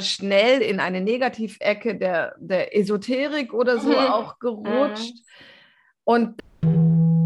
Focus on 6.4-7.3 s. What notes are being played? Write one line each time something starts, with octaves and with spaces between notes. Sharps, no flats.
E3